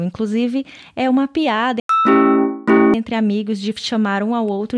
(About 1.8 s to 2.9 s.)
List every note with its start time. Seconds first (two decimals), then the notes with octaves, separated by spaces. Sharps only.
1.89 E6
2.05 A3 C#4 E4 G4
2.68 A3 C#4 E4 G4